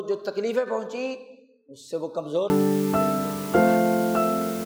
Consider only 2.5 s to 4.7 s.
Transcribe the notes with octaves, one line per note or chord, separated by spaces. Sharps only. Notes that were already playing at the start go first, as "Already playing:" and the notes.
Already playing: D3 G3 D4 A4 A5
E5 E6
F3 A3 C4 F5 F6
E5 E6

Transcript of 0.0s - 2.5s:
جو تکلیفیں پہنچی، اس سے وہ کمزور